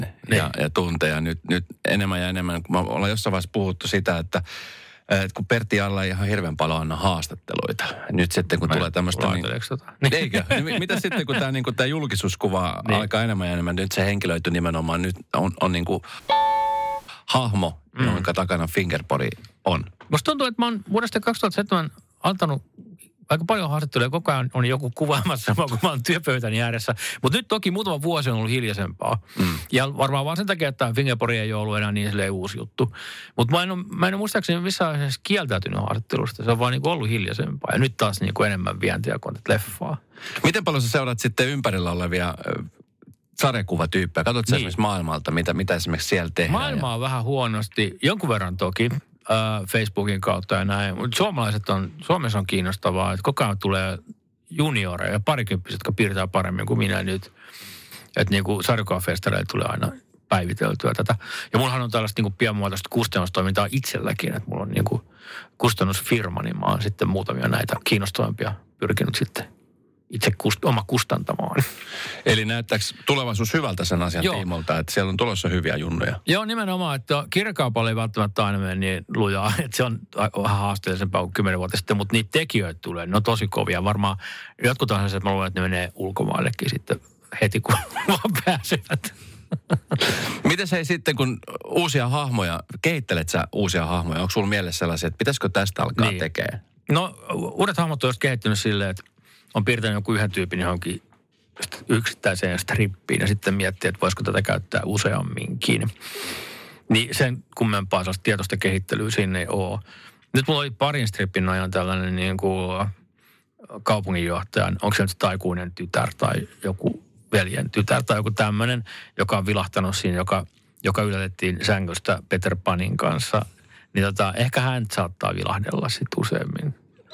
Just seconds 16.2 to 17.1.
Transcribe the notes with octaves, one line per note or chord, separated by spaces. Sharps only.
C#5 A5